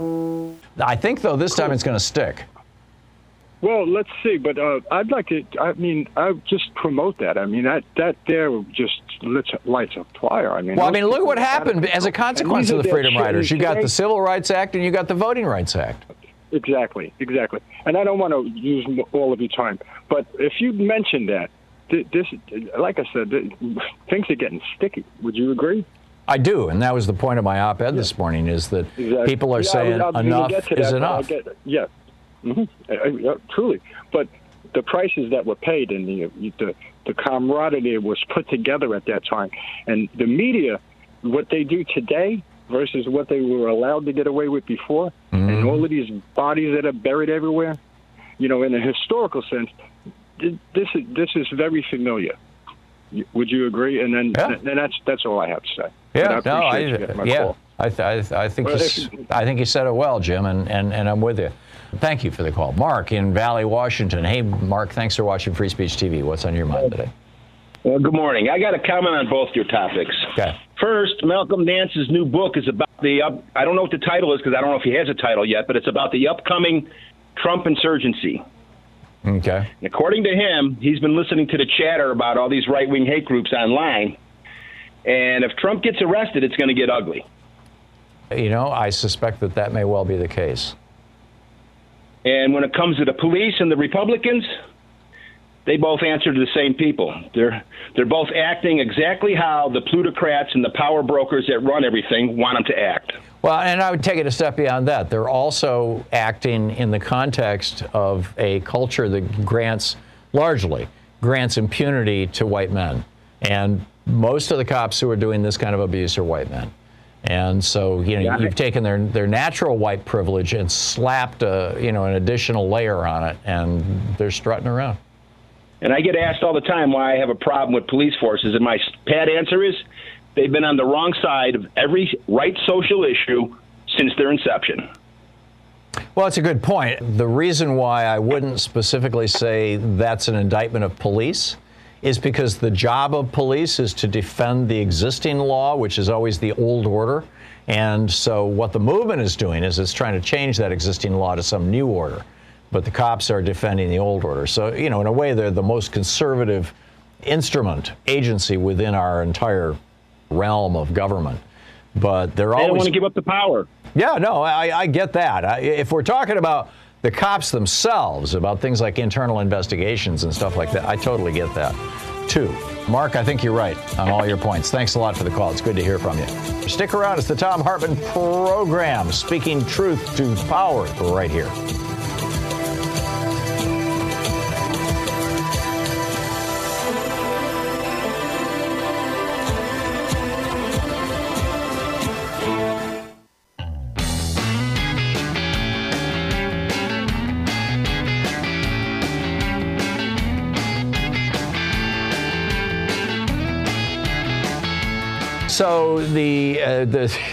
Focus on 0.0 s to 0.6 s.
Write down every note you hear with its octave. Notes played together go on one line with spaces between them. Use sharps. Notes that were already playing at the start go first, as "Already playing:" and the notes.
Already playing: E3